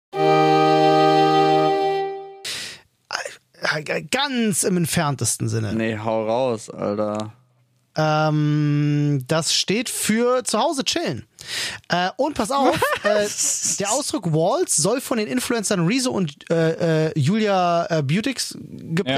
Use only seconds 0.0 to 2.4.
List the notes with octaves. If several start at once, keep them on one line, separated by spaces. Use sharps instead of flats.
D#3 G4 D#5